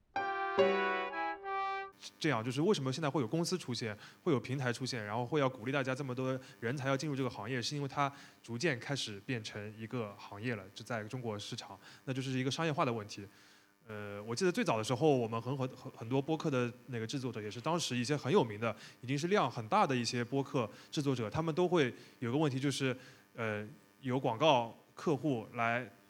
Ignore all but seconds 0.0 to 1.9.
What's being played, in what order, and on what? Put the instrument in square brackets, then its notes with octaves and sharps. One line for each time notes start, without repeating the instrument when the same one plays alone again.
[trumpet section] F4 G4 [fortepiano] G5
[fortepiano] G3 C#5 [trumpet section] E4 F#4 B4
[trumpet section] E4 G#5
G4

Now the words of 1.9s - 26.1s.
这样，就是为什么现在会有公司出现，会有平台出现，然后会要鼓励大家这么多人才要进入这个行业，是因为它逐渐开始变成一个行业了，就在中国市场，那就是一个商业化的问题。呃，我记得最早的时候，我们很很很很多播客的那个制作者，也是当时一些很有名的，已经是量很大的一些播客制作者，他们都会有个问题，就是呃，有广告客户来